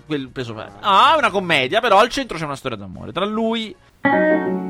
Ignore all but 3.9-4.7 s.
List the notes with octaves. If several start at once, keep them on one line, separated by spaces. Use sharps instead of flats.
C#4
F#3 D#4
A3 C#4 F#4
F#3